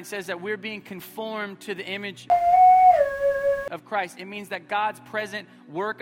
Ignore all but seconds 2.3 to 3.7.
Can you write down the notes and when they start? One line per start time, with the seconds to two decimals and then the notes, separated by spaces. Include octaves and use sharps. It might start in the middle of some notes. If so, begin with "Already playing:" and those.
Already playing: F5
2.53 F#5
2.99 C#5